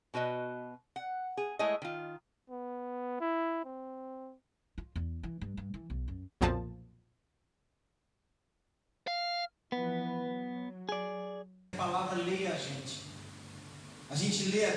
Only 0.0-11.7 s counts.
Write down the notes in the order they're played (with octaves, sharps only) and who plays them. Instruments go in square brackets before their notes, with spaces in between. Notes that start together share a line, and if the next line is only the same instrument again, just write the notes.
[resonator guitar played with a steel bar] B2 F#4 B4 D#5
F#5
G#4
G#3 A3 E4 G#4 C#5 D#5
D#3 F4
[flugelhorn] B3
E4
C4
[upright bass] F4
E2
E3
G2
G2
E3
B1
F#2
[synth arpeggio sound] B1 F2 A#2 F3 A5
[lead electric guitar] F5
[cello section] E3 F3 B4 [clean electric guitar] B3
[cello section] F#3
[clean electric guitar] G#4 D5